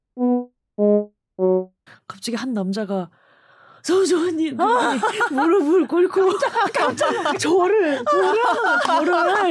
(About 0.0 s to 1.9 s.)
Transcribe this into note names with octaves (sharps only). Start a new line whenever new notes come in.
B3
G#3
F#3